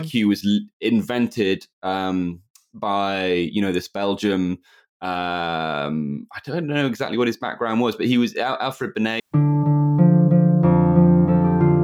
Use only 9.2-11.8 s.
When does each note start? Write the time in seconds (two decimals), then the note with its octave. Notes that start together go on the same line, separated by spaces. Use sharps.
9.33 D3 D4
9.66 D3
9.98 F3
10.31 F3
10.63 F2 D4
10.95 F3
11.27 F3 A4
11.44 G4
11.60 D3 F4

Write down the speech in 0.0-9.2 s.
iq was l- invented um by you know this belgium um i don't know exactly what his background was but he was Al- alfred binet